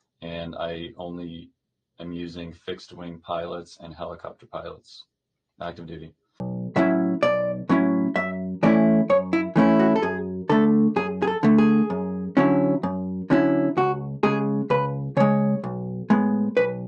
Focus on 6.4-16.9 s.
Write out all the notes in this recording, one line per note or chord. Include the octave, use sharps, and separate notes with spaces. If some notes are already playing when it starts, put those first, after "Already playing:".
Already playing: B1
A2 F#3 C#4 E4 E5
B1 D5
A2 F#3 C#4 E4
F#2 E5
E3 A3 C#4 E4 D5
F#2 C#5
E4
E3 A3 C#4 E4
F#4
A4
F#2 G#4
D3 A3 A4
F#2 G#4
G#4
A4
D3 A3
G#4
F#2
D3 F#3 C#4 E4
F#2
D3 F#3 C#4 E4
C#2 F#4
C#3 G#3 G#4
C#2 B4
C#3 G#3 C#5
B1
A2 G#3 B3
B1 B4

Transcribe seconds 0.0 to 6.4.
and I only am using fixed-wing pilots and helicopter pilots, active duty.